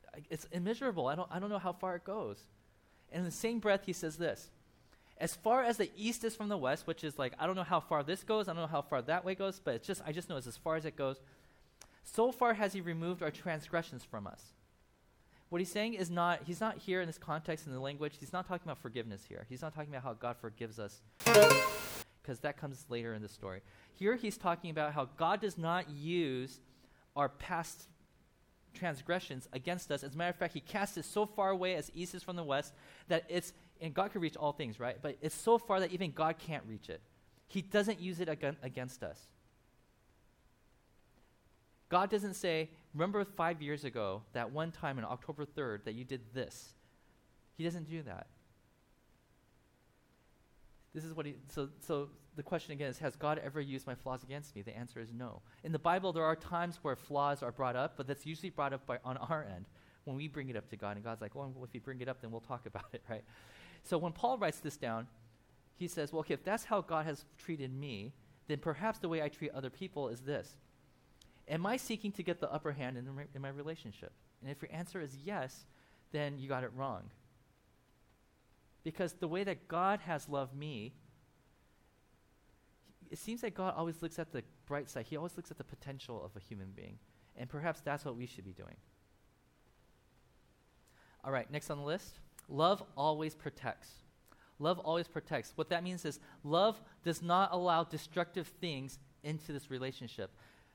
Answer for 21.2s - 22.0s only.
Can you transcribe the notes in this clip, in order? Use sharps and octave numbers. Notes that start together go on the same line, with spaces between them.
A#3
G#3
A#4
C5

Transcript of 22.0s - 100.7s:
because that comes later in the story. Here he's talking about how God does not use our past transgressions against us. As a matter of fact, he casts it so far away as east is from the west that it's and God can reach all things, right? But it's so far that even God can't reach it. He doesn't use it against us. God doesn't say, remember five years ago, that one time on October 3rd, that you did this. He doesn't do that. This is what he, so, so the question again is, has God ever used my flaws against me? The answer is no. In the Bible, there are times where flaws are brought up, but that's usually brought up by, on our end when we bring it up to God. And God's like, well, if you bring it up, then we'll talk about it, right? So when Paul writes this down, he says, well, okay, if that's how God has treated me, then perhaps the way I treat other people is this. Am I seeking to get the upper hand in, in my relationship? And if your answer is yes, then you got it wrong. Because the way that God has loved me, it seems that God always looks at the bright side. He always looks at the potential of a human being. And perhaps that's what we should be doing. All right, next on the list love always protects. Love always protects. What that means is love does not allow destructive things into this relationship.